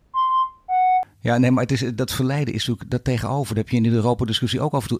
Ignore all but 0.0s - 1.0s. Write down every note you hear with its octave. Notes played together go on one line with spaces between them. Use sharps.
C6
F#5